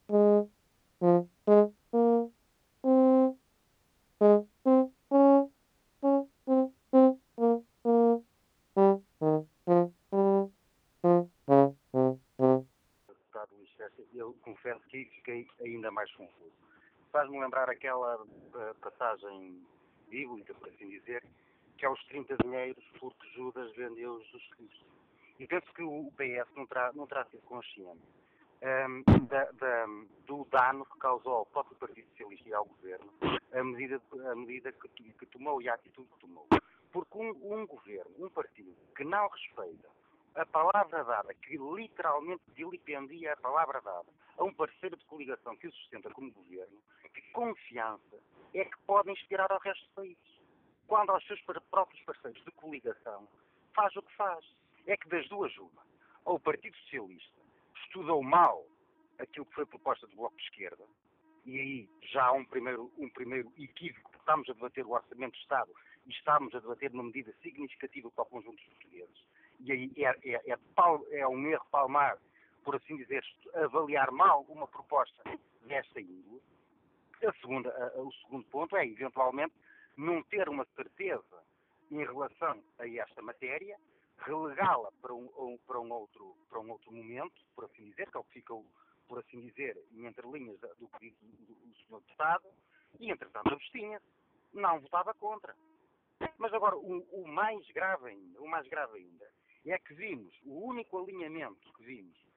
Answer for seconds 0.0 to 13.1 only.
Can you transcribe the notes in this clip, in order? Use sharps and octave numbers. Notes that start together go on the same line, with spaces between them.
G#3
F3
G#3
A#3
C4
G#3
C4
C#4
C#4
C4
C4
A#3
A#3
G3
D#3
F3
G3
F3
C#3
C3
C3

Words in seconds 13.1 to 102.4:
Deputado Luís Sérgio, eu confesso que fiquei ainda mais confuso. Faz-me lembrar aquela uh, passagem bíblica, por assim dizer, que aos 30 dinheiros, porque Judas vendeu Jesus Cristo. E penso que o PS não terá, não terá sido consciente um, da, da, do dano que causou ao próprio Partido Socialista e ao Governo a medida, a medida que, que tomou e a atitude que tomou. Porque um, um governo, um partido que não respeita a palavra dada, que literalmente dilipendia a palavra dada a um parceiro de coligação que o sustenta como governo, que confiança é que pode inspirar ao resto do país. Quando aos seus próprios parceiros de coligação faz o que faz. É que das duas uma, ou o Partido Socialista estudou mal aquilo que foi proposta do Bloco de Esquerda, e aí já há um primeiro, um primeiro equívoco, estamos a debater o Orçamento de Estado e estamos a debater uma medida significativa para o conjunto dos portugueses. E aí é, é, é, é um erro palmar, por assim dizer, avaliar mal uma proposta desta índole. A segunda, a, o segundo ponto é, eventualmente, não ter uma certeza em relação a esta matéria relegá-la para um, para, um outro, para um outro momento, por assim dizer, que é o que ficou, por assim dizer, em entrelinhas do que disse o Sr. Deputado, e entretanto abstinha não votava contra. Mas agora, o, o, mais grave ainda, o mais grave ainda, é que vimos, o único alinhamento que vimos